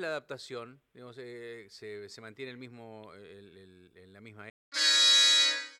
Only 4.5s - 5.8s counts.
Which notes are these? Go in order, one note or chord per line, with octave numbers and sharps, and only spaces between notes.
C#4 D#4 B4 C#5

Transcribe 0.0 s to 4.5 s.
la adaptación? Digamos, eh, se, se mantiene el mismo, el- el- en la misma